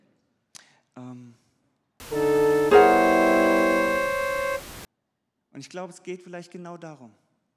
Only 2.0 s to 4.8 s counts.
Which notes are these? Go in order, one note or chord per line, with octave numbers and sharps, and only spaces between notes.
D3 D#4 A4
G3 B3 E4 G#4 A#4 C5 C#5 F#5